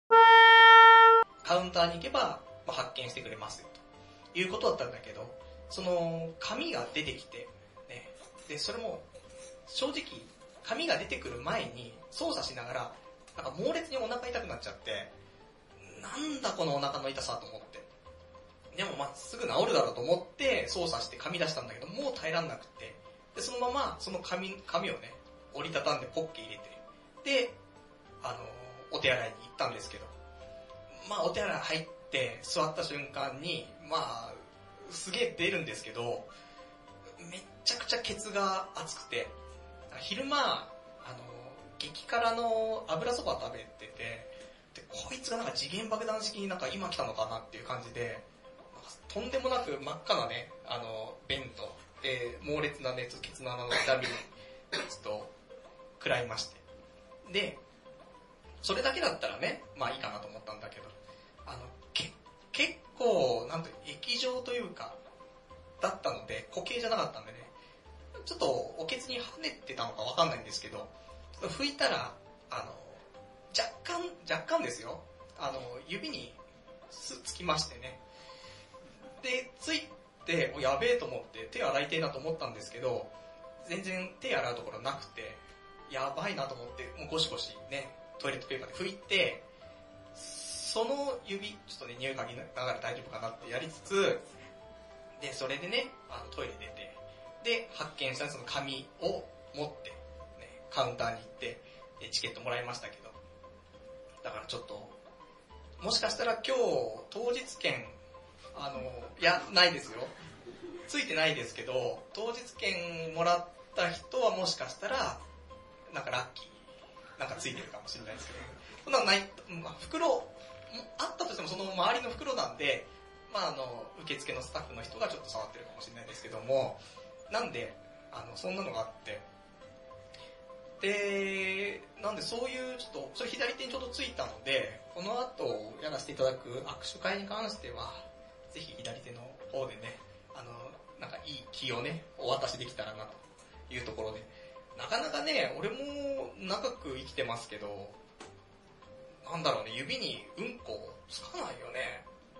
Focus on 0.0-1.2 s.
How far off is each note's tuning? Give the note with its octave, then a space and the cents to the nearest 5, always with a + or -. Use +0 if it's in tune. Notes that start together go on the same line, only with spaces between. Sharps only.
A#4 -45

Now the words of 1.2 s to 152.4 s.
カウンターに行けば、まあ、発見してくれますよ、ということだったんだけど、その、紙が出てきて、ね、で、それも、正直、紙が出てくる前に操作しながら、なんか猛烈にお腹痛くなっちゃって、なんだこのお腹の痛さと思って。でもまあすぐ治るだろうと思って操作して紙出したんだけど、もう耐えらんなくって。で、そのままその紙、紙をね、折りたたんでポッケ入れて、で、あの、お手洗いに行ったんですけど、まあお手洗い入って座った瞬間に、まあ、すげえ出るんですけど、めっちゃくちゃケツが熱くて、昼間、あの、激辛の油そば食べてて、で、こいつがなんか次元爆弾式になんか今来たのかなっていう感じで、とんでもなく真っ赤なね、あの、便と、で、猛烈な熱、ケツの穴の痛みに、ちょっと、食らいまして。で、それだけだったらね、まあいいかなと思ったんだけど、あの、け、結構、なんと、液状というか、だったので、固形じゃなかったんでね、ちょっとおケツに跳ねてたのかわかんないんですけど、拭いたら、あの、若干、若干ですよ。あの、指にすつきましてね。で、ついて、おやべえと思って手洗いてえなと思ったんですけど、全然手洗うところなくて、やばいなと思って、もうゴシゴシね、トイレットペーパーで拭いて、その指、ちょっとね、匂い嗅ぎながら大丈夫かなってやりつつ、で、それでね、あのトイレ出て、で、発見したその紙を持って、ね、カウンターに行って、チケットもらいましたけど、だからちょっと、もしかしたら今日、当日券、あの、いや、ないですよ。ついてないですけど、当日券もらった人はもしかしたら、なんかラッキー、なんかついてるかもしれないですけど、そんなない、まあ、袋、あったとしてもその周りの袋なんで、まああの、受付のスタッフの人がちょっと触ってるかもしれないですけども、なんで、あの、そんなのがあって、で、なんでそういう、ちょっと、それ左手にちょうどついたので、この後やらせていただく握手会に関しては、ぜひ左手の方でね、あの、なんかいい気をね、お渡しできたらなというところで、なかなかね、俺も長く生きてますけど、なんだろうね、指にうんこつかないよね、